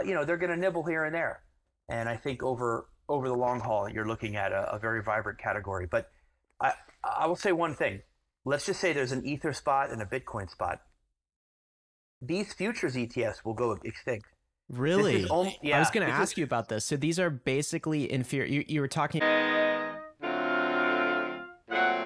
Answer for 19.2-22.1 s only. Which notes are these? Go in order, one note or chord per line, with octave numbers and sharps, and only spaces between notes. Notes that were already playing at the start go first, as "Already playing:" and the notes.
Already playing: D#3 G#3 B3 D#4 D#5
D3 F#3 A3 C4 F4 F5
A#2 F#3 A3 C4 F#4 F#5